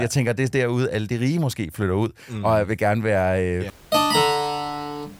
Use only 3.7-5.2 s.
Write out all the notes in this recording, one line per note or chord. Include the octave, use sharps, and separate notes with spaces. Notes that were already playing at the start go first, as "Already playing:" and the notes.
D4 D#5
D3 A#5 B5